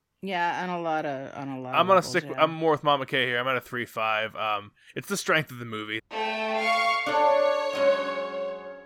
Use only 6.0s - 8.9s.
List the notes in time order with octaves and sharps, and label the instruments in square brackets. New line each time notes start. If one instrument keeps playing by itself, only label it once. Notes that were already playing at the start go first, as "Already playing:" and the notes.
[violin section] A3 G5
F5 C#6
[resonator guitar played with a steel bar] D4 A4 [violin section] C#5
[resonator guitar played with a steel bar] F#3 G#3 C#4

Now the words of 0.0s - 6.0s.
Yeah, on a lot of on a lot. I'm gonna levels, stick. yeah. I'm more with Mama K here. I'm at a three five. Um, it's the strength of the movie.